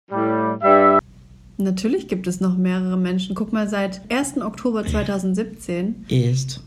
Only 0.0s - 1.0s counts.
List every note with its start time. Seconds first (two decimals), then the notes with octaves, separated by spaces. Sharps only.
0.10 A2 G3
0.62 G2 G3 E5